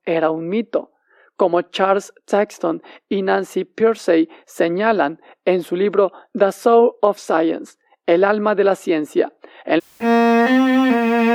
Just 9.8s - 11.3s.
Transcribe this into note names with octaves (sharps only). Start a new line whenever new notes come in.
A#3
C4
A#3